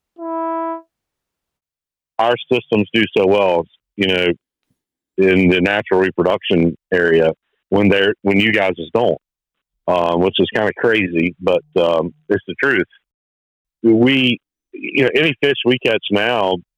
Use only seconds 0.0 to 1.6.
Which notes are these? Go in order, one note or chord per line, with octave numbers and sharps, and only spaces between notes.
E4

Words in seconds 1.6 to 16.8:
our systems do so well, you know, in the natural reproduction area when they're when you guys don't, um, which is kind of crazy, but um, it's the truth. We, you know, any fish we catch now,